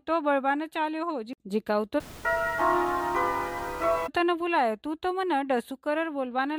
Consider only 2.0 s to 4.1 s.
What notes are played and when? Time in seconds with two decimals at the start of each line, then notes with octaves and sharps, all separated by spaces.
2.25 A#4 E5
2.58 C#4 D#4 F4
3.14 G4 B4
3.80 E4 E5 C#6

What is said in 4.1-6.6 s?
तने बुलायो तू तो मन डसू करर बोलबानं